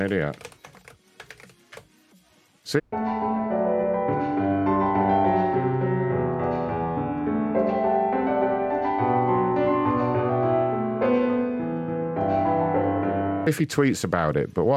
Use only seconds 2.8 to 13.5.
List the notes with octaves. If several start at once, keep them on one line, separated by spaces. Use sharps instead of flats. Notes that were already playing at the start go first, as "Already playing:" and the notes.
A3 F#5 A5
G5 B5
A3 G5 B5
E5 G5
F#3 D5 F#5
B4 D5
F#3 B4 D5
G5 B5
D3
G2
G3 A5 C6
G5 B5
G2 F#5 A5
E5 G5
F#3
C3
F#3
E2
E2 D5 F#5
E2
D3
A3
G3 C5 E5
E5 G5
G4 F#5 A5
C4 F#5 A5
D5 F#5
G4 D5 F#5
D4 F#5 A5
G5 B5
B2 F#5 A5
G5 B5
F#3 A5 C6
D4
A5 C6
B2 A5 C6
D5 F#5
B2 D5 F#5
E5 G5
E4
A3
B3 A4 C5
B3
E3
E3
G2 E5 G5
E5 G5
E3 G5 B5
F#5 A5
G2 A4 C5
G2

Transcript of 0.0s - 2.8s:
idiot. See